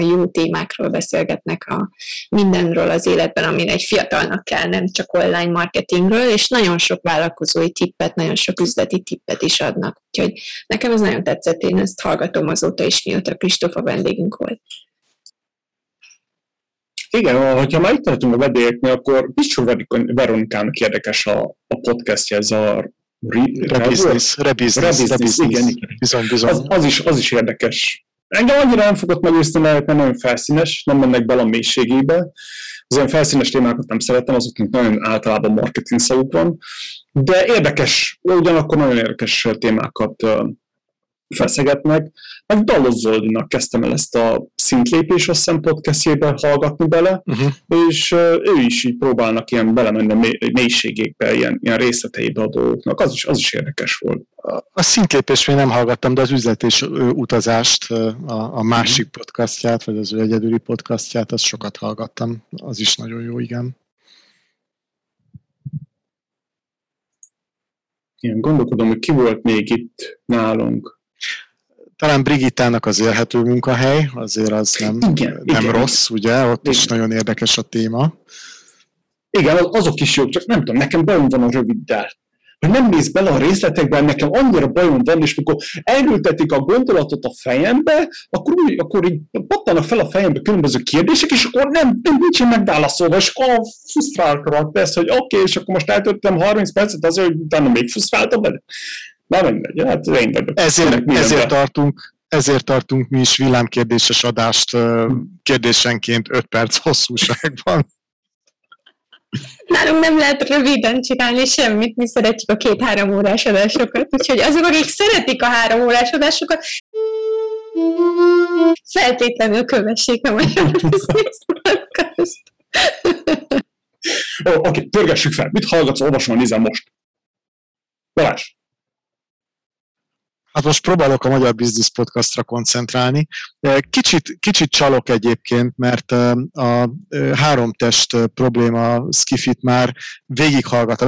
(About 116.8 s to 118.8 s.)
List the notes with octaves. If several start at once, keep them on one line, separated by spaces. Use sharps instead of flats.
A4
E4
F4
F4
E4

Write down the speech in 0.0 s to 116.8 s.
jó témákról beszélgetnek a mindenről az életben, amire egy fiatalnak kell, nem csak online marketingről, és nagyon sok vállalkozói tippet, nagyon sok üzleti tippet is adnak. Úgyhogy nekem ez nagyon tetszett, én ezt hallgatom azóta is, mióta Kristóf a vendégünk volt. Igen, hogyha már itt tartunk a vendégeknél, akkor Picsó Veronikának érdekes a, a podcastja, ez a Rebusiness, rebusiness, igen, igen. Bizony, bizony. Az, az, is, az is érdekes. Engem annyira nem fogott megőszni, mert nagyon felszínes, nem mennek bele a mélységébe. Az olyan felszínes témákat nem szeretem, azoknak nagyon általában marketing szavuk van, de érdekes, ugyanakkor nagyon érdekes témákat feszegetnek, meg Dallos Zoldinak kezdtem el ezt a szintlépés, azt hiszem podcastjébe hallgatni bele, uh-huh. és ő is így próbálnak ilyen belemenni a mélységékbe, ilyen, ilyen részleteibe a dolgoknak, az is, az is érdekes volt. A szintlépés még nem hallgattam, de az üzlet és utazást, a, a másik podcastját, vagy az ő egyedüli podcastját, azt sokat hallgattam, az is nagyon jó, igen. Igen, gondolkodom, hogy ki volt még itt nálunk talán Brigittának az élhető munkahely, azért az nem, igen, nem igen, rossz, ugye, ott igen. is nagyon érdekes a téma. Igen, azok is jók, csak nem tudom, nekem bajom van a röviddel. Hogy nem mész bele a részletekben, nekem annyira bajom van, és mikor elültetik a gondolatot a fejembe, akkor, úgy, akkor így pattanak fel a fejembe különböző kérdések, és akkor nem, nem nincsen megválaszolva, és akkor frusztráltak persze, hogy oké, okay, és akkor most eltöltöttem 30 percet azért, hogy utána még frusztráltam vele. Na mindegy, hát én vagyok. Ezért, ezért tartunk, ezért tartunk mi is villámkérdéses adást kérdésenként 5 perc hosszúságban. Nálunk nem lehet röviden csinálni semmit, mi szeretjük a két-három órás adásokat, úgyhogy azok, akik szeretik a három órás adásokat,